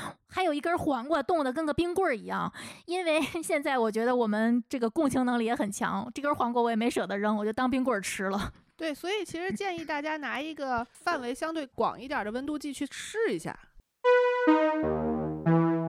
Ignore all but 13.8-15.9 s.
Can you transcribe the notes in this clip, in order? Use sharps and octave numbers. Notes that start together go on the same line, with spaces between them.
B4
D#4
D#2
E3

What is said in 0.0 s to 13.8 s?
还有一根黄瓜冻得跟个冰棍儿一样。因为现在我觉得我们这个共情能力也很强，这根黄瓜我也没舍得扔，我就当冰棍儿吃了。对，所以其实建议大家拿一个范围相对广一点的温度计去试一下，